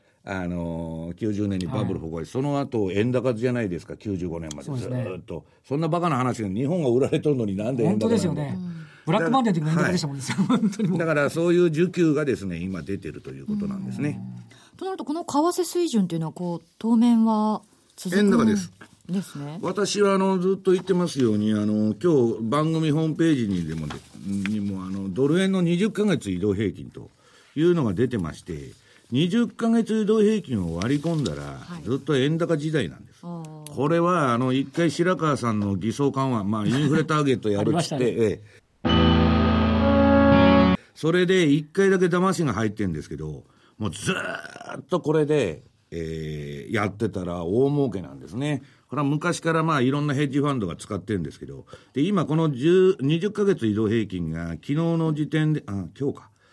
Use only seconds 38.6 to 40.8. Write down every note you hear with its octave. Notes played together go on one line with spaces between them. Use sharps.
E2 A2 G4 F#7
C#4
F#3